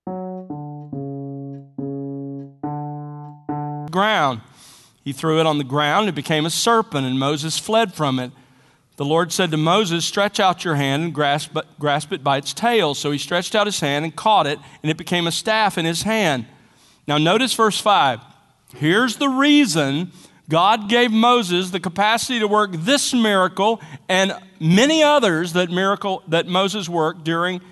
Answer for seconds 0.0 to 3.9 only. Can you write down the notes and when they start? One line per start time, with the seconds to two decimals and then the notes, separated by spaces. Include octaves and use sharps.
0.07 F#3
0.50 D3
0.92 C#3
1.78 C#3
2.63 D3
3.49 D3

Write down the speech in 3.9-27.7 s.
ground. He threw it on the ground, it became a serpent, and Moses fled from it. The Lord said to Moses, Stretch out your hand and grasp, grasp it by its tail. So he stretched out his hand and caught it, and it became a staff in his hand. Now, notice verse 5. Here's the reason God gave Moses the capacity to work this miracle and many others that miracle that Moses worked during